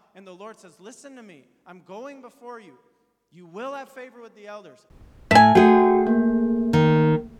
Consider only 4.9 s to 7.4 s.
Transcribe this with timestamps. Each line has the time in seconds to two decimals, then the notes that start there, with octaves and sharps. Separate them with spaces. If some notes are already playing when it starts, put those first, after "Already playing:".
5.31 A2 E5 G#5
5.55 A3 F#4 G#4 G5
6.07 A#3
6.73 D#3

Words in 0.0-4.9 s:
And the Lord says, Listen to me. I'm going before you. You will have favor with the elders.